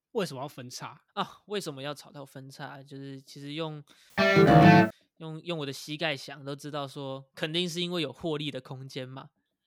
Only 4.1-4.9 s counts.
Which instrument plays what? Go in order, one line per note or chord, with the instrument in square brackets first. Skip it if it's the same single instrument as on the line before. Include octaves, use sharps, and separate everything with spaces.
[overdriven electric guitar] G3 [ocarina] E5
[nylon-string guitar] D3 [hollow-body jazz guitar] E3 [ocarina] G4
[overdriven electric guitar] C#2 [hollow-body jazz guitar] D#3 E3 C#4 [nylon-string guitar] D5 [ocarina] F5
[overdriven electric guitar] A2 A3 [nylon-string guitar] F#3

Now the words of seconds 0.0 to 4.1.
为什么要分叉啊？为什么要炒到分叉？就是其实用